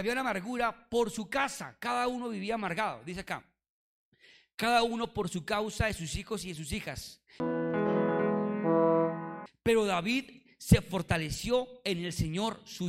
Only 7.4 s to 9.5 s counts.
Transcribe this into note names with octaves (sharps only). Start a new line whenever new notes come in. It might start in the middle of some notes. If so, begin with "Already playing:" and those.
Already playing: E3 B3 C#4
G#3
F#3
B3
G#3
G#3
E3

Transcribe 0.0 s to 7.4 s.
había una amargura por su casa. Cada uno vivía amargado. Dice acá. Cada uno por su causa de sus hijos y de sus hijas.